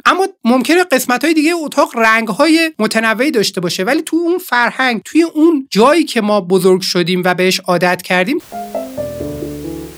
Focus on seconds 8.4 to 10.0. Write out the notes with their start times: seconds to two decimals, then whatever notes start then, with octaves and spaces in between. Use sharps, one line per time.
8.52 G#3 F5
8.75 C4 E5
8.97 E1 D5
9.20 D2
9.42 D2
9.64 E3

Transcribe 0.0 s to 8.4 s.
اما ممکنه قسمت های دیگه اتاق رنگ های متنوعی داشته باشه. ولی تو اون فرهنگ توی اون جایی که ما بزرگ شدیم و بهش عادت کردیم